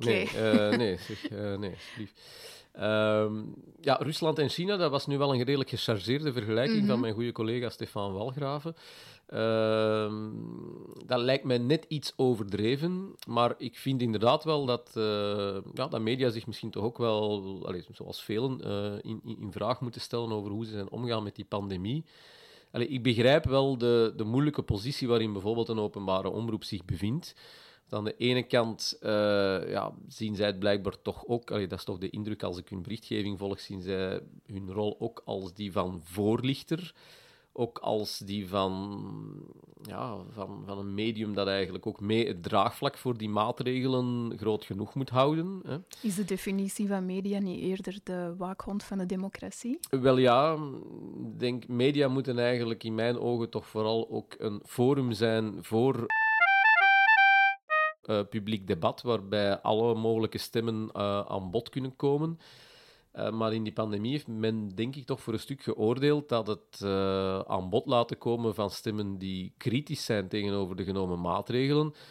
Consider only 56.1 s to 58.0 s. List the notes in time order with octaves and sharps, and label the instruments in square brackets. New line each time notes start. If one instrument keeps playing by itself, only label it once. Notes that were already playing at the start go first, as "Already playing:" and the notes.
Already playing: [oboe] A5
F5
G5
A5
F5
G5
A5
G5
D#5